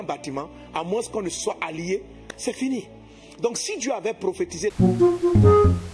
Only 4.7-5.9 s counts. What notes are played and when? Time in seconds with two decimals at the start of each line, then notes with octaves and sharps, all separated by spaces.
4.79 A#2 F#3
5.00 F4
5.22 F4
5.35 G#2
5.43 F#2 G#4
5.64 F2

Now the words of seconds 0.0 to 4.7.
bâtiment à moins qu'on ne soit allié. C'est fini. Donc si Dieu avait prophétisé